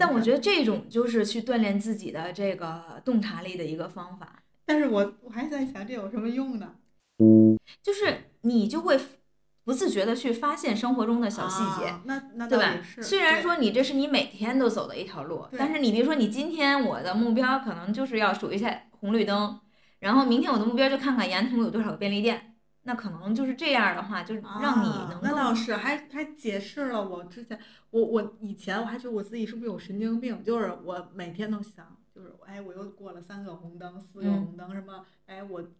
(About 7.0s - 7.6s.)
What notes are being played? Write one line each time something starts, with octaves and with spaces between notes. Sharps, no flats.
A2